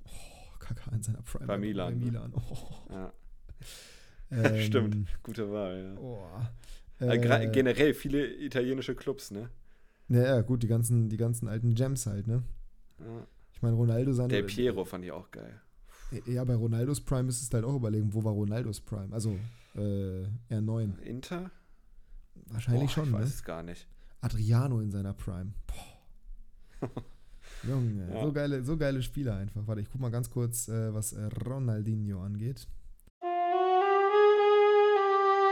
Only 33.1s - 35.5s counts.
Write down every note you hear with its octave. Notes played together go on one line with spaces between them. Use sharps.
F4
F#4
G4
G#4
G#4
G4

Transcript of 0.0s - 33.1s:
Oh, KK in seiner Prime. Bei Milan. Bei ne? Milan. Oh. Ja. Ähm, Stimmt, gute Wahl, ja. Oh. Äh, Äh, generell viele italienische Clubs, ne? ja, ja, gut, die ganzen, die ganzen alten Gems halt, ne? Ja. Ich meine, Ronaldo seine. Del Piero fand ich auch geil. Ja, bei Ronaldos Prime müsstest du halt auch überlegen, wo war Ronaldos Prime? Also, äh, R9. Inter? Wahrscheinlich Boah, schon, Ich weiß ne? es gar nicht. Adriano in seiner Prime. Boah. Junge, Ja. so, geile, so geile Spieler einfach. Warte, ich guck mal ganz kurz, äh, was Ronaldinho angeht.